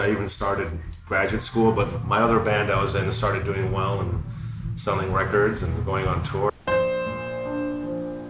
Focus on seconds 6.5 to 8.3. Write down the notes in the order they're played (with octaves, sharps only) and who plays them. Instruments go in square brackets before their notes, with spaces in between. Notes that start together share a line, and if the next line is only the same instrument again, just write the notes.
[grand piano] A#1 [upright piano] C5
[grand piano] A#2
D4
F3